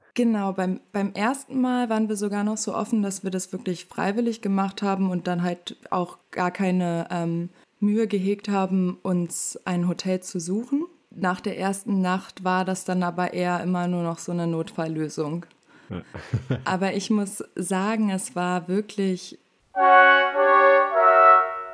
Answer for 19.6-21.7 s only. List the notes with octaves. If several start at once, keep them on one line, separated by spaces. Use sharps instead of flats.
C#4 F#4 C#5 F#5
D4 G4 C#5
F#4 A#4 C#5 E5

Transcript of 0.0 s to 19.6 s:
Genau, beim, beim ersten Mal waren wir sogar noch so offen, dass wir das wirklich freiwillig gemacht haben und dann halt auch gar keine ähm, Mühe gehegt haben, uns ein Hotel zu suchen. Nach der ersten Nacht war das dann aber eher immer nur noch so eine Notfalllösung. Aber ich muss sagen, es war wirklich